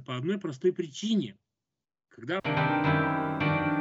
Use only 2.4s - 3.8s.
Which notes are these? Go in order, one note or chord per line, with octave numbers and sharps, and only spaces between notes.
C3 D#3 A#3 D4
D#3 G3 C4 G4 A#4 B4
F#2 D#3 G3 E4 G4
D#3 F3 D4 F#4 G4 D5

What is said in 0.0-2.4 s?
по одной простой причине. Когда